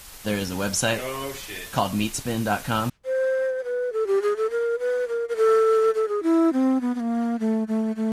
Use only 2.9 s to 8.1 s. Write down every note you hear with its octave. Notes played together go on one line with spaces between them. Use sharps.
C5
B4
A4
G4
G#4
A4
A#4
B4
A#4
A#4
A4
A4
G#4
E4
C4
B3
B3
A#3
A3
A3
A3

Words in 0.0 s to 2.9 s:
There is a website oh shit. called Meatspin.com.